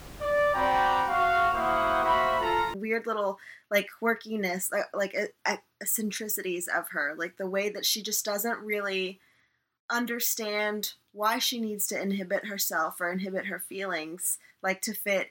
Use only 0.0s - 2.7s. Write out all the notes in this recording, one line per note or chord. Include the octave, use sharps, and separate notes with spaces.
D5
C4 F#4 D5 G5 A#5 B5
F#4 F5
A#3 E4 F#4 C5 F#5 D#6
A#3 F#4 C5 E5 B5
F4 A4 A#5